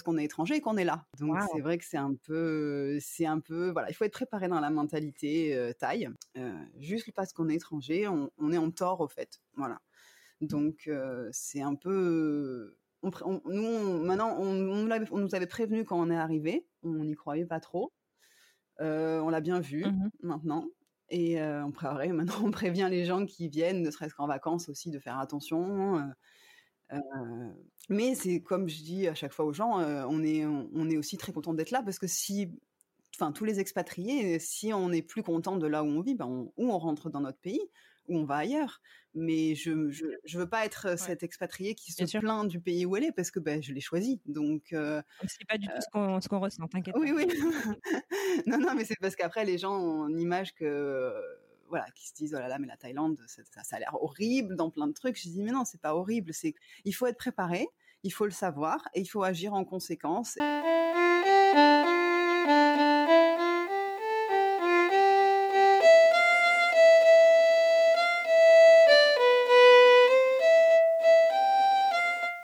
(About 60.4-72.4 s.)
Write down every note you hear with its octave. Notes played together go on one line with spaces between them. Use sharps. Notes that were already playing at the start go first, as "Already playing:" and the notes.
Already playing: D4
E4
F4
G4
D4
F4
D4
D4
E4
F4
G4
A4
G4
F4
G4
G4
E5
F5
E5
E5
F5
E5
D5
B4
B4
C5
E5
E5
G5
F5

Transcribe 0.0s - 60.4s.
qu'on est étranger et qu'on est là. Donc Wow. c'est vrai que c'est un peu, c'est un peu, voilà, il faut être préparé dans la mentalité euh, taille. Euh, juste parce qu'on est étranger, on, on est en tort au fait, voilà. Donc euh, c'est un peu, on, on- nous on- maintenant on, on nous avait prévenu quand on est arrivé, on n'y croyait pas trop. Euh, on l'a bien vu Mhm. maintenant. Et euh, on, pré- maintenant, on prévient les gens qui viennent, ne serait-ce qu'en vacances aussi, de faire attention. euh, euh, mais c'est comme je dis à chaque fois aux gens, on est on est aussi très content d'être là parce que si, enfin tous les expatriés, si on n'est plus content de là où on vit, ben on, ou on rentre dans notre pays ou on va ailleurs. Mais je je, je veux pas être cet expatrié qui se plaint du pays où elle est parce que ben je l'ai choisi. Donc euh, C'est pas du tout ce qu'on ce qu'on ressent, t'inquiète oui, pas. oui. non, non, mais c'est parce qu'après, les gens ont une image que, euh, voilà, qui se disent, oh là là, mais la Thaïlande, ça, ça, a l'air horrible dans plein de trucs. Je dis, mais non, c'est pas horrible. C'est, il faut être préparé, il faut le savoir et il faut agir en conséquence.